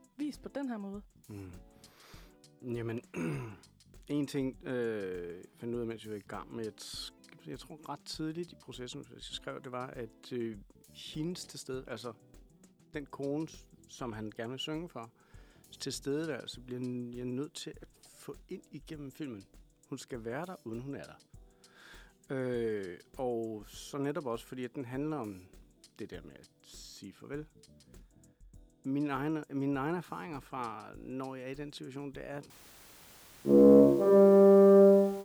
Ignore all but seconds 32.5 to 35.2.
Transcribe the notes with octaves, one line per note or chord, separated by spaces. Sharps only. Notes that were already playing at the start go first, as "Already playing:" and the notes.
C#2
G3